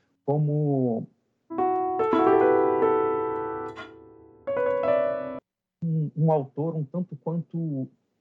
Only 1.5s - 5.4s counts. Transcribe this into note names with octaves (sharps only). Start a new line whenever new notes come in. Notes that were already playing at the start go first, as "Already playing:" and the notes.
Already playing: E4
F#4
A4
E4
F#4
G4
A4
B4
A4
C#5
B4
C#5
E5
D5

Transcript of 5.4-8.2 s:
um, um autor um tanto quanto